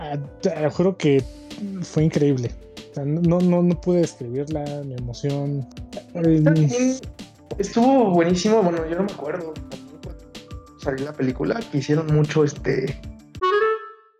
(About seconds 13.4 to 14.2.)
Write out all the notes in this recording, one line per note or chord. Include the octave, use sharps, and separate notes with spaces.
F#4
G#4
A4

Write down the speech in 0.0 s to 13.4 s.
te juro que fue increíble. No, no, no pude describirla, mi emoción. Estuvo buenísimo, bueno, yo no me acuerdo. Salió la película, que hicieron mucho este